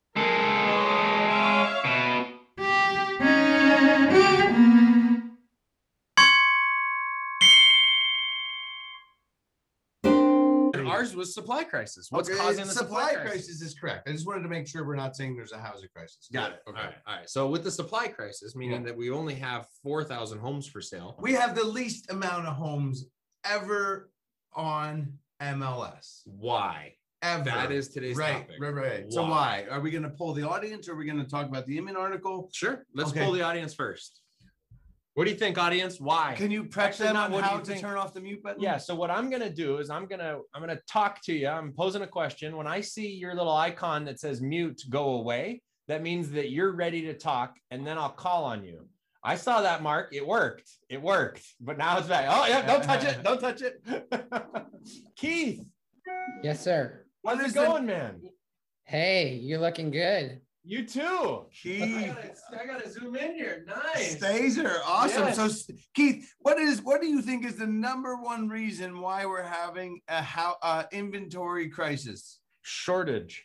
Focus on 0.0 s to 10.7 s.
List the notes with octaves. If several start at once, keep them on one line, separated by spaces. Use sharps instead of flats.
G#3 A4 A#4
B4 C#5 D#5
C#5 E5 F5
B2
G4
C#4 D#4
F#4 G4
A#3 B3
C6 C#6 G#6 C#7
C7 C#7 G7
C4 D4 G4 A#4 C5